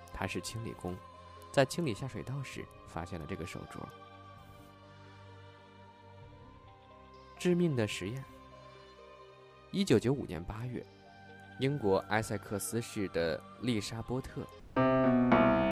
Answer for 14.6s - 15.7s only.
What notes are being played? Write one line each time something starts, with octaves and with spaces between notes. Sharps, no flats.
C3
B2
C2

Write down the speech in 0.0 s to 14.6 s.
他是清理工。在清理下水道时，发现了这个手镯。致命的实验。一九九五年八月，英国埃塞克斯市的丽莎·波特